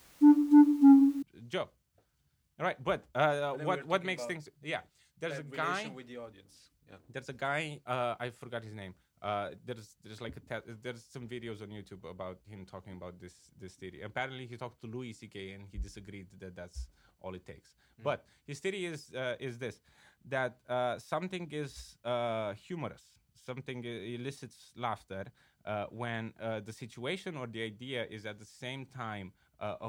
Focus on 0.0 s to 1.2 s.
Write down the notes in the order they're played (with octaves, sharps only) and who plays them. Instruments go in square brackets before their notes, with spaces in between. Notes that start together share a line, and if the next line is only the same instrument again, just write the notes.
[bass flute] D4
D4
C#4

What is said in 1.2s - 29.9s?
joke. Right, but uh, we what what makes things? Yeah, there's a guy with the audience. Yeah. there's a guy uh, I forgot his name. Uh, there's there's like a te- there's some videos on YouTube about him talking about this this theory. Apparently, he talked to Louis C.K. and he disagreed that that's all it takes. But his theory is uh, is this that uh, something is uh, humorous, something elicits laughter uh, when uh, the situation or the idea is at the same time uh, a